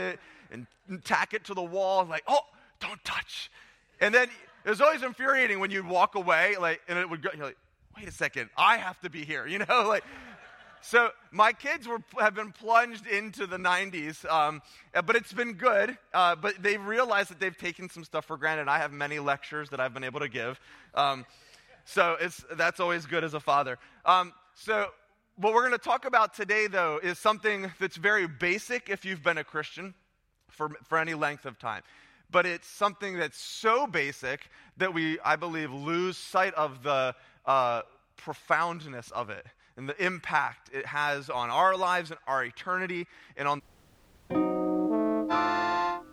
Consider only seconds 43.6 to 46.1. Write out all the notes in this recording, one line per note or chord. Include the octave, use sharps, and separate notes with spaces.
F#3 C4 D#4
A3
A2 F4 A5 D6 E6 F#6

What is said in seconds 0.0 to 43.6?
it, and tack it to the wall. Like, oh, don't touch. And then it was always infuriating when you'd walk away, like, and it would go, you're like, wait a second, I have to be here, you know? Like, so my kids were, have been plunged into the 90s, um, but it's been good. Uh, but they've realized that they've taken some stuff for granted. I have many lectures that I've been able to give. Um, so it's, that's always good as a father. Um, so what we're going to talk about today, though, is something that's very basic if you've been a Christian for, for any length of time but it's something that's so basic that we, I believe, lose sight of the uh, profoundness of it and the impact it has on our lives and our eternity and on